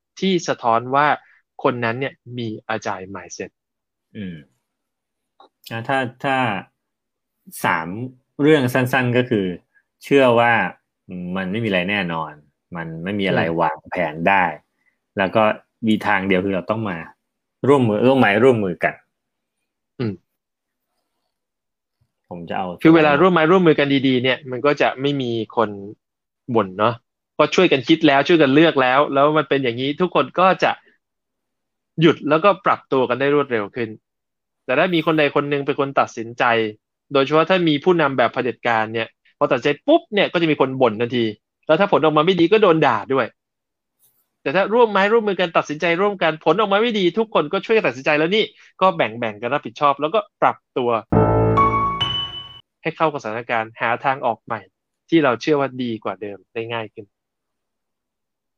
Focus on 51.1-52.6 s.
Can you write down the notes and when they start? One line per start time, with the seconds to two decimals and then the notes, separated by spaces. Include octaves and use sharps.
51.12 A1 A4
51.57 C#6
52.01 F#7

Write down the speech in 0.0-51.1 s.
ที่สะท้อนว่าคนนั้นเนี่ยมีอาจารย์หมายเสร็จอืมถ้าถ้าสามเรื่องสั้นๆก็คือเชื่อว่ามันไม่มีอะไรแน่นอนมันไม่มีอะไรวางแผนได้แล้วก็มีทางเดียวคือเราต้องมาร่วมมือร่วมไม้ร่วมมือกันอืมผมจะเอา คือเวลาร่วมไม้ร่วมมือกันดีๆ เนี่ย มันก็จะไม่มีคนบ่นเนาะก็ช่วยกันคิดแล้วช่วยกันเลือกแล้ว แล้วมันเป็นอย่างนี้ทุกคนก็จะหยุดแล้วก็ปรับตัวกันได้รวดเร็วขึ้นแต่ถ้ามีคนใดคนหนึ่งเป็นคนตัดสินใจโดยเฉพาะถ้ามีผู้นำแบบเผด็จการเนี่ยพอตัดใจปุ๊บเนี่ยก็จะมีคนบ่นทันทีแล้วถ้าผลออกมาไม่ดีก็โดนด่าด้วยแต่ถ้าร่วมไม้ร่วมมือกันตัดสินใจร่วมกันผลออกมาไม่ดี ทุกคนก็ช่วยกันตัดสินใจแล้วนี่ก็แบ่งแบ่งกันรับผิดชอบ แล้วก็ปรับตัว